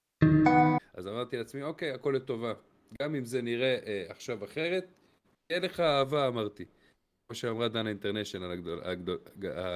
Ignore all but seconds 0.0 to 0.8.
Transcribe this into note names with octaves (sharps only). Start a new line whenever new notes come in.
D#3
B3 F#5